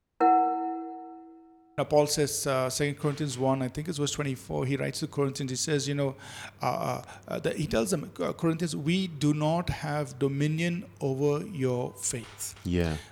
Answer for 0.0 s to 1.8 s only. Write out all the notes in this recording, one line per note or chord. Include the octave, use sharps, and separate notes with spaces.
E4 A#4 F#5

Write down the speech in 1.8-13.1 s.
know, Paul says, uh, Second Corinthians one, I think it's verse twenty-four. He writes to Corinthians. He says, you know, uh, uh, uh, that he tells them, uh, Corinthians, we do not have dominion over your faith. Yeah.